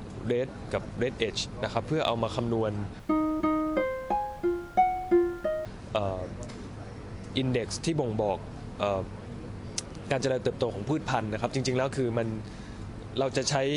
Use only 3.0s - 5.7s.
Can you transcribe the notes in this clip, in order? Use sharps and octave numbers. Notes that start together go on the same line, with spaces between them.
D#4
D#4
C5
G#5
F4
F#5
F4
D#5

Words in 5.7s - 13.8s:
เอ่อ index ที่บ่งบอก อการเจริญเติบโตของพืชพันธุ์นะครับ จริงๆแล้วคือมันเราจะใช้